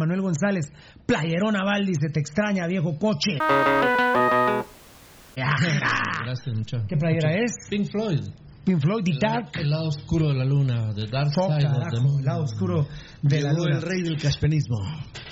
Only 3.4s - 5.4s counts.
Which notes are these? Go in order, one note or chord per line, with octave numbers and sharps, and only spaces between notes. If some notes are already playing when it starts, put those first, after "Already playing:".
Already playing: D#4
C#3
C#3
B3 B4
B3
B2 D#5
B2
G#3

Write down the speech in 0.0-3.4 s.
Manuel González, playerón Naval, dice, te extraña, viejo coche.